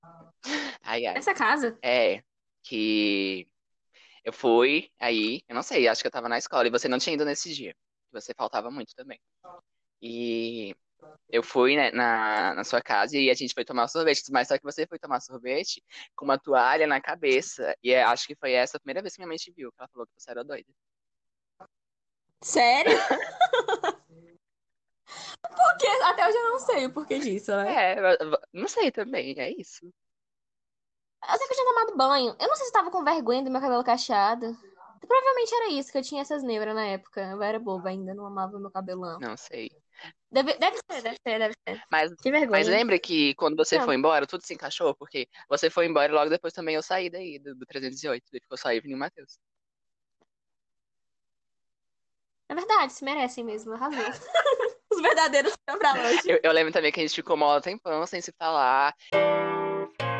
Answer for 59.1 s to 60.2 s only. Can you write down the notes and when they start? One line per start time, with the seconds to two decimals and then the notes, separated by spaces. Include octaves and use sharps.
59.12 E3 G3 A#3 D4
60.00 A#2 F3 C#4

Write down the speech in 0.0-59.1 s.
Ai, ai. Essa casa. É, que eu fui aí, eu não sei, acho que eu tava na escola e você não tinha ido nesse dia. Você faltava muito também. E eu fui, né, na, na sua casa e a gente foi tomar sorvete, mas só que você foi tomar sorvete com uma toalha na cabeça. E é- acho que foi essa a primeira vez que minha mãe te viu, que ela falou que você era doida. Sério? Por quê? Até hoje eu não sei o porquê disso, né? É, não sei também, é isso. Eu sei que eu tinha tomado banho. Eu não sei se eu tava com vergonha do meu cabelo cacheado. Provavelmente era isso, que eu tinha essas neuras na época. Eu era boba ainda, não amava meu cabelão. Não sei. Deve, deve ser, deve ser, deve ser. Mas Que vergonha. Mas lembra que quando você Não. foi embora, tudo se encaixou? Porque você foi embora e logo depois também eu saí daí, do, do 308. Daí ficou só Evelyn e o Matheus. É verdade, se merecem mesmo, arrasou. Os verdadeiros pra longe. Eu, eu lembro também que a gente ficou mó tempão sem se falar.